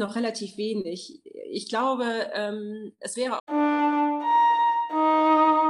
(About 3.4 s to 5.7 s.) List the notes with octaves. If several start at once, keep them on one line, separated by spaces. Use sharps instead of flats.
D4
A#5
D#4